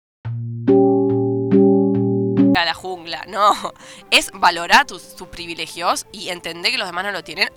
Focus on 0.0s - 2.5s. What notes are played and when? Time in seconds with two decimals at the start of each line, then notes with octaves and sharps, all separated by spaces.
0.25 A#2
0.68 G3 C#4 G4
1.10 A#2
1.52 G3 C#4 G4
1.95 A#2
2.37 G3 C#4